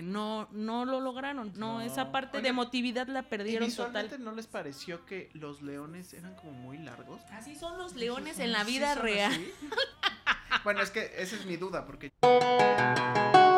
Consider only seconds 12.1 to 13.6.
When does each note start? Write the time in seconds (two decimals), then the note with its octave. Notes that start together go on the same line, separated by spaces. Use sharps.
12.23 B3
12.41 B3
12.59 G#3
12.78 B2
12.96 B2
13.15 G#3
13.34 F#4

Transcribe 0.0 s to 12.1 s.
no, no lo lograron. No, No. esa parte de emotividad la ¿Y perdieron total. visualmente no les pareció que los leones eran como muy largos? Así son los leones en ¿Sí la vida real. bueno, es que esa es mi duda, porque